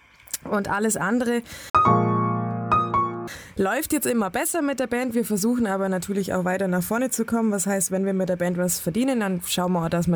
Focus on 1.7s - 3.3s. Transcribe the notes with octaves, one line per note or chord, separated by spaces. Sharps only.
D#6
A#2 F3 G#3 C#6
D#6
C#6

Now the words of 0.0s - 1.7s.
Und alles andere